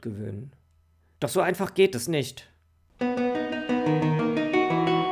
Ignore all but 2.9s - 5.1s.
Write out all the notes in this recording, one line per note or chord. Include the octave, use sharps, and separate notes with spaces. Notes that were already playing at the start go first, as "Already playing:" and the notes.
B3
B3
D#4
D#4
B3
D#3
D#3
A#3
D#4
F#4
E3
F#4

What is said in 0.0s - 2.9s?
gewöhnen. Doch so einfach geht es nicht.